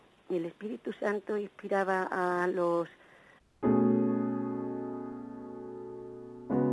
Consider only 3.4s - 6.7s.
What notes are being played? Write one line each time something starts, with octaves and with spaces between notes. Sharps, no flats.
B2 A3 C#4 G#4
C#3 G#3 B3 F#4